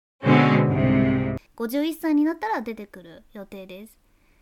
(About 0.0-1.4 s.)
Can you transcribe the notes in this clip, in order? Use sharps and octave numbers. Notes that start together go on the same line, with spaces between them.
B2 D3 G#3 C4 C#4
C2 G#2 C3